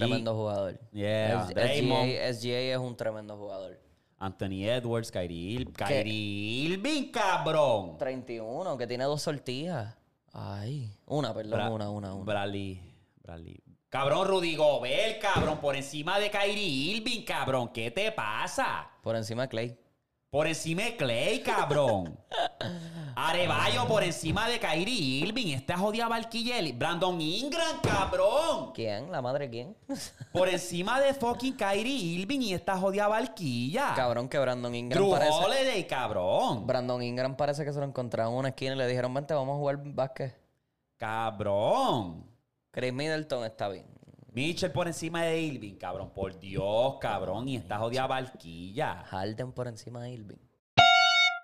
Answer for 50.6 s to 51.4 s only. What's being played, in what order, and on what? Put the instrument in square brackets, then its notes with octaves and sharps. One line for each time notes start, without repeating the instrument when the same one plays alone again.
[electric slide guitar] F5 [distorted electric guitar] F#5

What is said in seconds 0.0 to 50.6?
tremendo jugador. Yeah. SGA, SGA es un tremendo jugador. Anthony Edwards, Kyrie, Il- Kyrie Irving, cabrón. 31, que tiene dos sortijas. Ay, una, perdón, Bra- una, una, una. Bradley, Bradley. Cabrón, Rudy Gobert, cabrón, por encima de Kyrie Irving, cabrón. ¿Qué te pasa? Por encima de Clay. Por encima de Clay, cabrón. Arevallo por encima de Kyrie Irving. Esta jodida Valquilleli. Brandon Ingram, cabrón. ¿Quién? ¿La madre quién? Por encima de fucking Kyrie Irving y esta jodida Valquilla. Cabrón, que Brandon Ingram Drew parece... Holiday, cabrón. Brandon Ingram parece que se lo encontraron en una esquina y le dijeron, vente, vamos a jugar básquet. Cabrón. Chris Middleton está bien. Mitchell por encima de Irving, cabrón. Por Dios, cabrón. Y esta jodida Valquilla. Harden por encima de Irving.